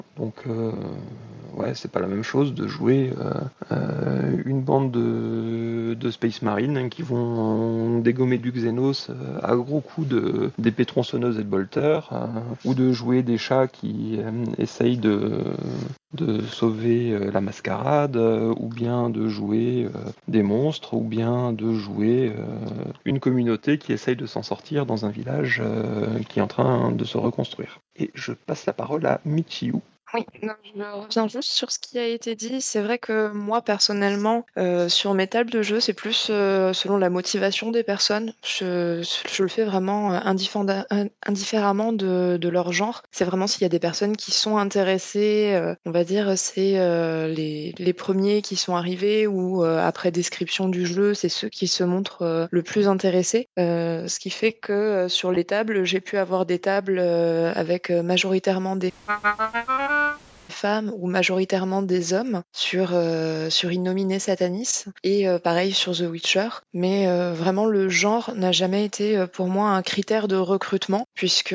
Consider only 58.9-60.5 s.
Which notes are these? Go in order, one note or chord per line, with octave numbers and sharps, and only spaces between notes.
G#3
G#3
A3
A#3
C4
C#4
D4